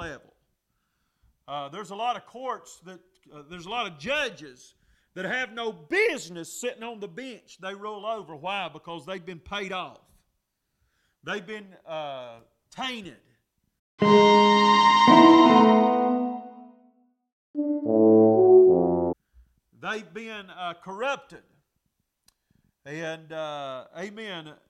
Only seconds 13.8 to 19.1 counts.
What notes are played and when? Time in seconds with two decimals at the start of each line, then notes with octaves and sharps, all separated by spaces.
14.02 G#3 A#5 C6
15.08 B3 D#4 E4
15.45 A3 B3
17.56 D4
17.86 A2
18.35 F#4
18.68 F2